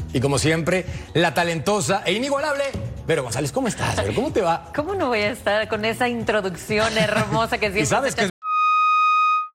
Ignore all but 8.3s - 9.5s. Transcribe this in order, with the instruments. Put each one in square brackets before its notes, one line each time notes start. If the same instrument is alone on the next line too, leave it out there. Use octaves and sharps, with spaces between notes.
[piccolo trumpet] D#6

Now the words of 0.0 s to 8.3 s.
Y como siempre, la talentosa e inigualable Vero González, ¿cómo estás? ¿Cómo te va? ¿Cómo no voy a estar con esa introducción hermosa que siempre Y sabes que es